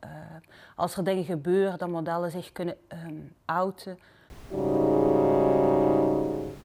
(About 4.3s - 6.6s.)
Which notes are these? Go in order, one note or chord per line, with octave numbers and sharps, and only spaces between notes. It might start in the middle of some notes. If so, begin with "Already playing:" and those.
G#2 C#3 G3 D#4 F#4